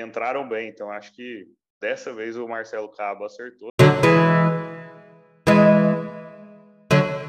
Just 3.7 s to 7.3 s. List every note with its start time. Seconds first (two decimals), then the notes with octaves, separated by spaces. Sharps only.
3.79 D3 F#3
4.03 E3 G#3
5.47 E3 G#3
6.91 D3 F#3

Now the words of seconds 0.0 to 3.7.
entraram bem. Então acho que dessa vez o Marcelo Cabo acertou